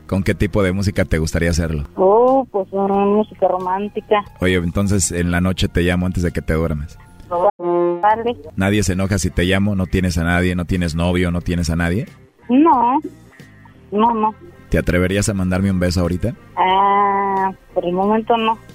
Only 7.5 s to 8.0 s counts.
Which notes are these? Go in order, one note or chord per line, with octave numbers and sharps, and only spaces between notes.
F3